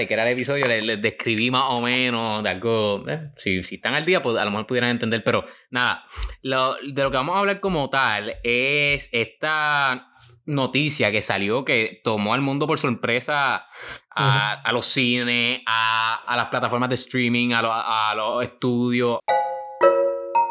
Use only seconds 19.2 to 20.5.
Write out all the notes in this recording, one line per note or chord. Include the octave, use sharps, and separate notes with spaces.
C5 F5 G#5
F4 A#4 C#5
A#5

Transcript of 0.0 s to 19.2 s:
De que era el episodio, les, les describí más o menos de algo. eh, si, si están al día, pues a lo mejor pudieran entender. Pero nada, lo- de lo que vamos a hablar como tal es esta noticia que salió que tomó al mundo por sorpresa a, a los cines, a, a las plataformas de streaming, a, los- a los estudios,